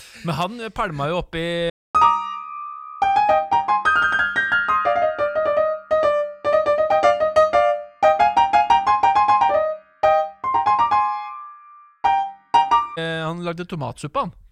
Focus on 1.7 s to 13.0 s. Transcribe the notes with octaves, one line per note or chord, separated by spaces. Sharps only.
D#6
A#5 D6
G5
G#5
D#5 G5
G5 A#5
G#5 C6
D#6 G6
F6
D#6 G6
G6
F6 G#6
G6 A#6
F6 G#6
C6 D#6
D5 F5
F5
D#5
D5
D#5
D5
D#5
D#5
D5
D5
D#5
D5
D#5
D#5 G5
D5 F5
D#5
D#5
D5 F5
D#5 G5
F5 G#5
G5 A#5
F5 G#5
G5 A#5
G#5 C6
G5 A#5
G#5 C6
G#5 C6
G5 A#5
D5
D#5
D#5 G5
C6
G5 A#5
G#5 C6
A#5 D6
G#5 C6
G5 A#5
G5 A#5
A#5 D6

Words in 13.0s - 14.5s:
Han lagde tomatsuppe, han.